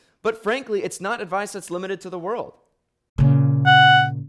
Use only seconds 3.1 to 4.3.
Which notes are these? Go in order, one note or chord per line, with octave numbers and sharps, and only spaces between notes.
A#2 C#3
F#5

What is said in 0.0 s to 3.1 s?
but frankly, it's not advice that's limited to the world.